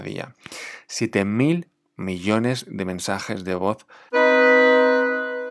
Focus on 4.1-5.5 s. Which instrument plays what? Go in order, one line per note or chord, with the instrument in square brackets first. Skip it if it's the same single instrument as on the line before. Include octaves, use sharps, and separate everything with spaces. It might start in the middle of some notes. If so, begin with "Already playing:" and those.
[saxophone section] C4 D#4 B4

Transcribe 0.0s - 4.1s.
día. 7.000 millones de mensajes de voz